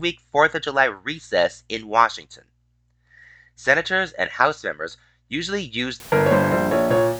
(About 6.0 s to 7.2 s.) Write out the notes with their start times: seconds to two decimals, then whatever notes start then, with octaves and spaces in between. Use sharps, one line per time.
6.12 G1 A#4
6.26 C#5
6.31 G2 C5
6.51 A#1 C5
6.71 A#1 C#5
6.90 A#2 C#5